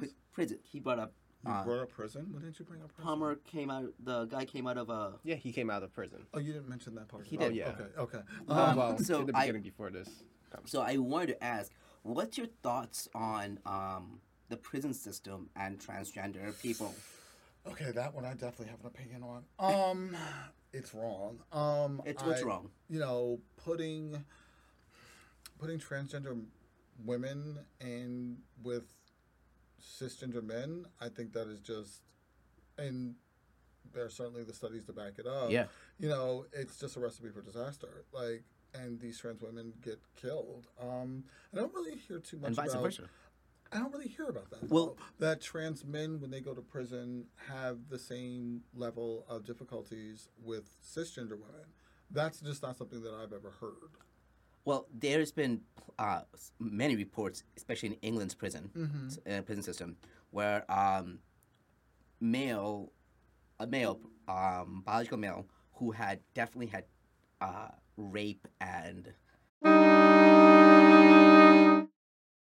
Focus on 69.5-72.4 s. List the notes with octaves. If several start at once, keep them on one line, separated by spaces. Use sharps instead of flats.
G3 D4 D#4